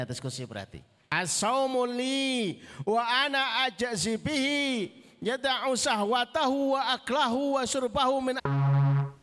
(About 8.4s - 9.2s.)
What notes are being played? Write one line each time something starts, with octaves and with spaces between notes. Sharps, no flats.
C#3